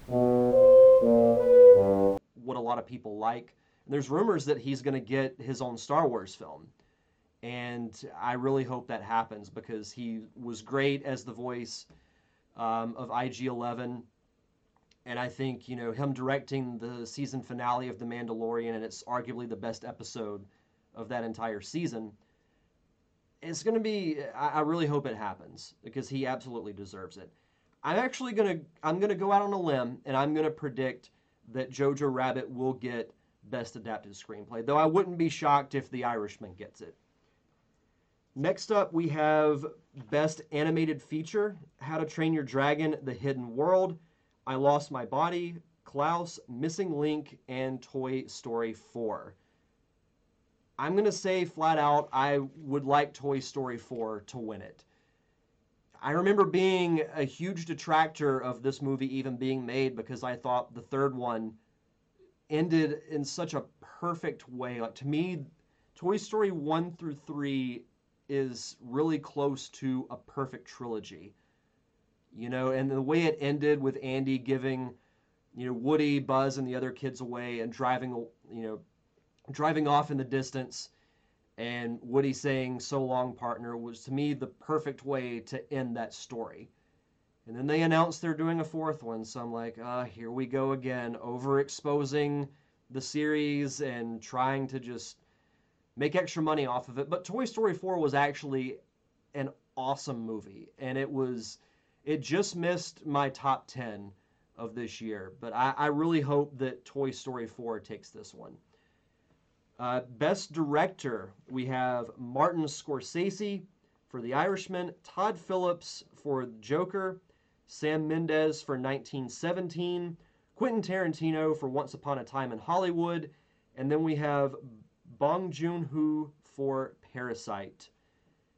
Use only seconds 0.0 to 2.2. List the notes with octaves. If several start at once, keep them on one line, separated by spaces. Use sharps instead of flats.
B2
C5
A#2
B4
G2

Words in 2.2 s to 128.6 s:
what a lot of people like. And there's rumors that he's going to get his own Star Wars film. And I really hope that happens because he was great as the voice um, of IG 11 and I think you know him directing the season finale of The Mandalorian, and it's arguably the best episode of that entire season. It's going to be. I really hope it happens because he absolutely deserves it. I'm actually going to. I'm going to go out on a limb, and I'm going to predict that Jojo Rabbit will get Best Adapted Screenplay. Though I wouldn't be shocked if The Irishman gets it. Next up, we have Best Animated Feature: How to Train Your Dragon: The Hidden World. I Lost My Body, Klaus, Missing Link, and Toy Story 4. I'm going to say flat out, I would like Toy Story 4 to win it. I remember being a huge detractor of this movie even being made because I thought the third one ended in such a perfect way. Like to me, Toy Story 1 through 3 is really close to a perfect trilogy you know, and the way it ended with Andy giving, you know, Woody, Buzz, and the other kids away and driving, you know, driving off in the distance, and Woody saying "So long, partner" was to me the perfect way to end that story. And then they announced they're doing a fourth one, so I'm like, ah, uh, here we go again, overexposing the series and trying to just make extra money off of it. But Toy Story 4 was actually an awesome movie, and it was it just missed my top 10 of this year, but I, I really hope that Toy Story 4 takes this one. Uh, best director, we have Martin Scorsese for The Irishman, Todd Phillips for Joker, Sam Mendes for 1917, Quentin Tarantino for Once Upon a Time in Hollywood, and then we have Bong Joon Ho for Parasite.